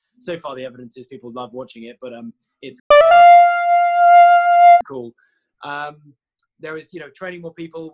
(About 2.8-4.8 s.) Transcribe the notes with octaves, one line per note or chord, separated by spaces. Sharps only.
D5
E5
F5